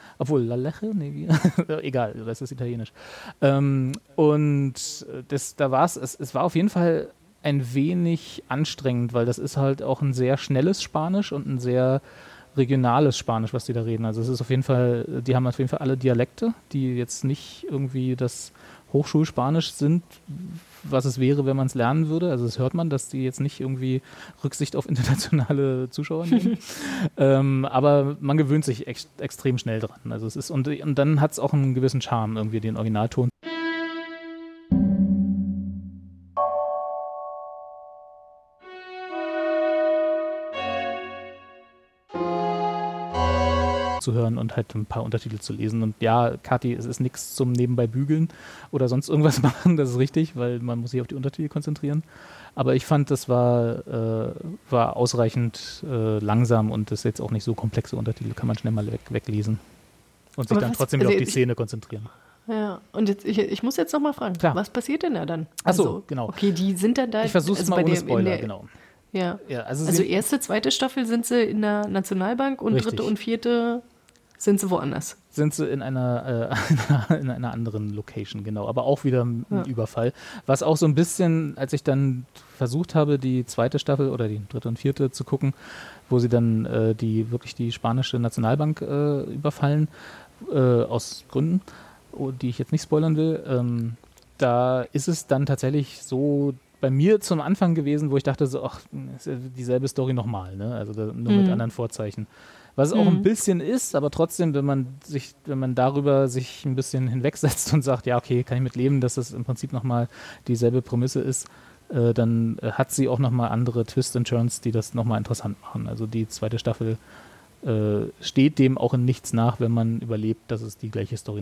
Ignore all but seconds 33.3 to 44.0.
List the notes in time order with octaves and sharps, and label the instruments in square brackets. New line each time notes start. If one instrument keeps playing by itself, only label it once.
[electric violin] E4
[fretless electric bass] F2 F#3 G3 C4
[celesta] D5 E5 F#5 A5 C#6
[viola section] F#4
[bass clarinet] E4 [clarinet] D#5
[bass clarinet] F#2 [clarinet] A#3 [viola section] F#4 C#5
[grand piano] F3 F4 [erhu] G#4
[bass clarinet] E2 [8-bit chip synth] C5 F#5 B5 [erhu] C#5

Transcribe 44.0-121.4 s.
zu hören und halt ein paar Untertitel zu lesen. Und ja, Kathi, es ist nichts zum nebenbei bügeln oder sonst irgendwas machen, das ist richtig, weil man muss sich auf die Untertitel konzentrieren. Aber ich fand, das war, äh, war ausreichend äh, langsam und das ist jetzt auch nicht so komplexe Untertitel, kann man schnell mal weg, weglesen. Und sich Aber dann was- trotzdem also wieder auf die ich- Szene konzentrieren. Ja, und jetzt, ich, ich muss jetzt noch mal fragen, Klar. was passiert denn da dann? Ach so, Also, genau. Okay, die sind dann da. Ich versuche es also mal ohne Spoiler, der- genau. Ja. Ja, also, Also erste, zweite Staffel sind sie in der Nationalbank und Richtig. dritte und vierte sind sie woanders. sind sie in einer, äh, in einer anderen Location, genau. Aber auch wieder ein Ja. Überfall. Was auch so ein bisschen, als ich dann versucht habe, die zweite Staffel oder die dritte und vierte zu gucken, wo sie dann äh, die wirklich die spanische Nationalbank äh, überfallen, äh, aus Gründen, oh, die ich jetzt nicht spoilern will, ähm, da ist es dann tatsächlich so bei mir zum Anfang gewesen, wo ich dachte so, ach, dieselbe Story nochmal, ne? Also da, nur mit Mhm. anderen Vorzeichen. Was es auch ein Mhm. bisschen ist, aber trotzdem, wenn man sich, wenn man darüber sich ein bisschen hinwegsetzt und sagt, ja, okay, kann ich mit leben, dass das im Prinzip nochmal dieselbe Prämisse ist, äh, dann hat sie auch nochmal andere Twists and Turns, die das nochmal interessant machen. Also die zweite Staffel äh, steht dem auch in nichts nach, wenn man überlebt, dass es die gleiche Story